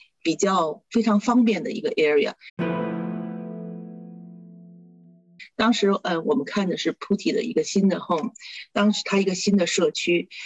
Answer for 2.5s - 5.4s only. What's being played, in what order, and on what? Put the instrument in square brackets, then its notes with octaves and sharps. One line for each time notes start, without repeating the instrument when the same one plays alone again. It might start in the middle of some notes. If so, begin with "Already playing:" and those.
[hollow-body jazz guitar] F3 A3 B3 E4 B4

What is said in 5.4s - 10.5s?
当时，呃，我们看的是 Putty 的一个新的 home，当时它一个新的社区。